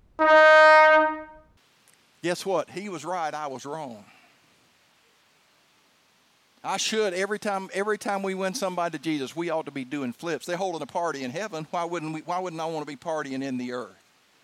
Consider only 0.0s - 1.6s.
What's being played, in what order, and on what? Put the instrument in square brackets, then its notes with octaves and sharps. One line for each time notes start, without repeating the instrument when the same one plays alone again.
[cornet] D#4